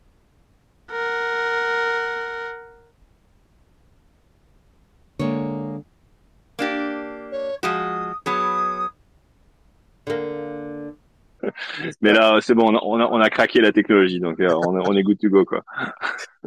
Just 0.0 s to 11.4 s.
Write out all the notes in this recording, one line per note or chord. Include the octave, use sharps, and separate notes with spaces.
A#4 F#5
D3 G#3 A#3 C#5
A#3 D4 G4
C#5
F3 G#3 F#4 D#6
F#3 B3 G#4 D#6
D3 A#3